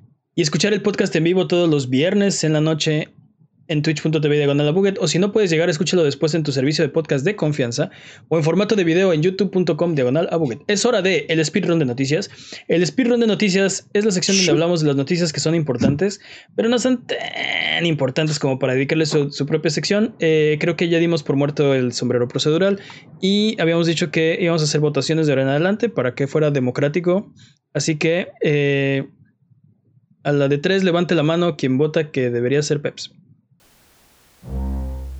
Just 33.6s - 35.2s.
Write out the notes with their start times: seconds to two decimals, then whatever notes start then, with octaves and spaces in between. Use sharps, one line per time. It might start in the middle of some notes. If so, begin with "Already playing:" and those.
34.45 C2